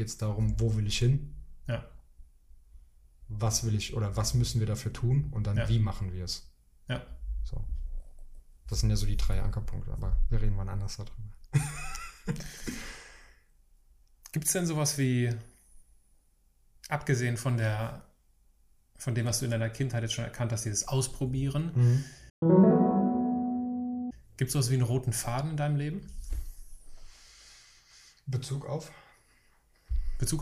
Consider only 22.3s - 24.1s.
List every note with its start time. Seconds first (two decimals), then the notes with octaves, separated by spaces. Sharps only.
22.42 E3
22.49 F#3
22.56 G3
22.63 A3
22.70 B3